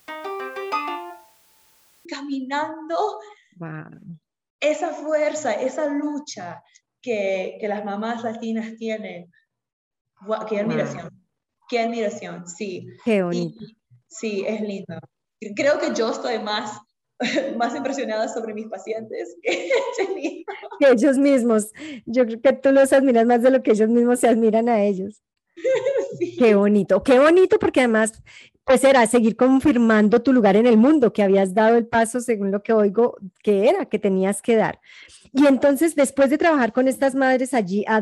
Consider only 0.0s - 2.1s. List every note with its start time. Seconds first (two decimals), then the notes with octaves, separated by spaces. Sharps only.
0.08 D#4
0.24 G4
0.40 C4
0.56 G4
0.72 D4 D#6
0.88 F4